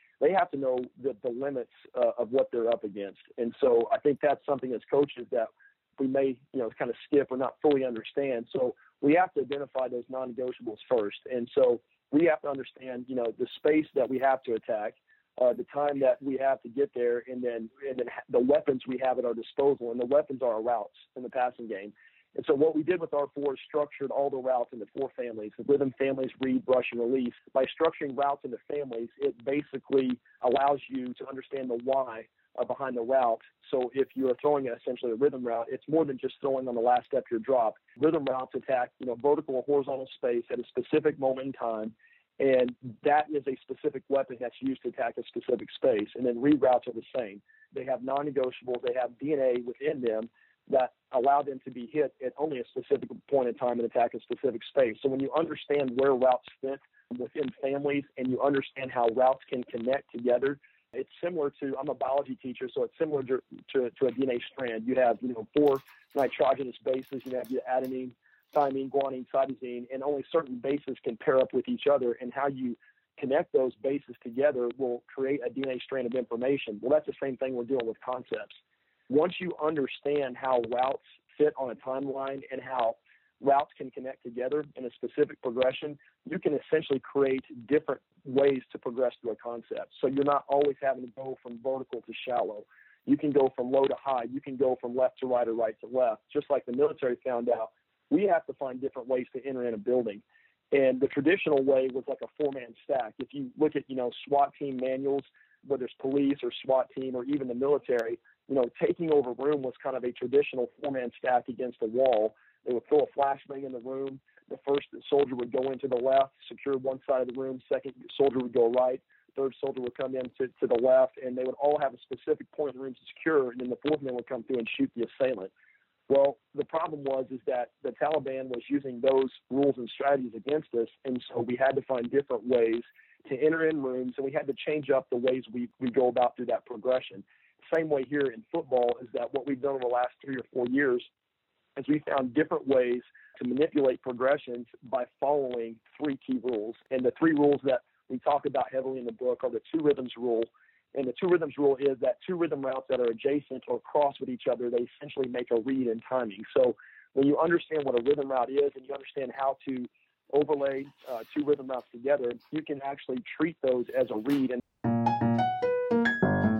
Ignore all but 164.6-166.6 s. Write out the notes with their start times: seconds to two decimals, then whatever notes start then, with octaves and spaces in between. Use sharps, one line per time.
164.84 A#2
165.06 G#5
165.21 A#2
165.38 F#5
165.62 B4
165.91 A#3
166.05 G#6
166.23 G1
166.44 A2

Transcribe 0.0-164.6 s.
they have to know the, the limits uh, of what they're up against. And so I think that's something as coaches that we may, you know, kind of skip or not fully understand. So we have to identify those non-negotiables first. And so we have to understand, you know, the space that we have to attack, uh, the time that we have to get there, and then and then the weapons we have at our disposal. And the weapons are our routes in the passing game. And so what we did with R4 is structured all the routes into four families, the rhythm families, read, rush, and release. By structuring routes into families, it basically allows you to understand the why uh, behind the route. So if you are throwing essentially a rhythm route, it's more than just throwing on the last step your drop. Rhythm routes attack, you know, vertical or horizontal space at a specific moment in time. And that is a specific weapon that's used to attack a specific space. And then read routes are the same. They have non-negotiables. They have DNA within them that allow them to be hit at only a specific point in time and attack a specific space. So when you understand where routes fit within families and you understand how routes can connect together, it's similar to I'm a biology teacher, so it's similar to, to, to a DNA strand. You have you know four nitrogenous bases. You have your adenine, thymine, guanine, cytosine, and only certain bases can pair up with each other. And how you connect those bases together will create a DNA strand of information. Well, that's the same thing we're doing with concepts once you understand how routes fit on a timeline and how routes can connect together in a specific progression, you can essentially create different ways to progress through a concept. So you're not always having to go from vertical to shallow. You can go from low to high. You can go from left to right or right to left. Just like the military found out, we have to find different ways to enter in a building. And the traditional way was like a four man stack. If you look at, you know, SWAT team manuals, whether it's police or SWAT team or even the military, you know, taking over room was kind of a traditional four man stack against a wall. They would throw a flashbang in the room. The first soldier would go into the left, secure one side of the room. Second soldier would go right. Third soldier would come in to, to the left, and they would all have a specific point in the room to secure. And then the fourth man would come through and shoot the assailant. Well, the problem was is that the Taliban was using those rules and strategies against us, and so we had to find different ways to enter in rooms, and we had to change up the ways we, we go about through that progression. Same way here in football is that what we've done over the last three or four years is we found different ways to manipulate progressions by following three key rules. And the three rules that we talk about heavily in the book are the two rhythms rule. And the two rhythms rule is that two rhythm routes that are adjacent or cross with each other, they essentially make a read in timing. So when you understand what a rhythm route is and you understand how to overlay uh, two rhythm routes together, you can actually treat those as a read in